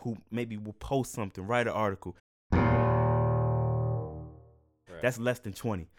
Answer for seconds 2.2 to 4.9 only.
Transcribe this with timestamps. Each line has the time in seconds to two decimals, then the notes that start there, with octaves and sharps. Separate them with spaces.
2.52 D#2 A#2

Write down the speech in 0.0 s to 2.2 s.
who maybe will post something, write an article.